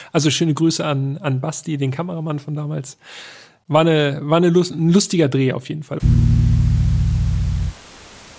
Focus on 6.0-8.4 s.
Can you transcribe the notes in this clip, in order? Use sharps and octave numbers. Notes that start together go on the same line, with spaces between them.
F1 A#1 A#2 D#3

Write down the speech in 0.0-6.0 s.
Also schöne Grüße an, an Basti, den Kameramann von damals. War, eine, war eine Lust, ein lustiger Dreh auf jeden Fall.